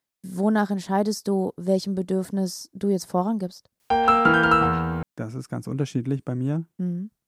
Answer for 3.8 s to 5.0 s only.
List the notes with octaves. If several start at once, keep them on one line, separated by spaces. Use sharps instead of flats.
A#3 G5
A#3 E6
E3 F6
G6
A#3 F6
E6
E2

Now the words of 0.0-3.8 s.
Wonach entscheidest du, welchem Bedürfnis du jetzt Vorrang gibst?